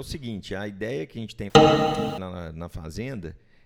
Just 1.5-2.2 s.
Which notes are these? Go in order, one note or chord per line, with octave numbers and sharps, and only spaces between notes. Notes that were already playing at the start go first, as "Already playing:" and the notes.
D#3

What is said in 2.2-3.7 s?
lá na, na fazenda,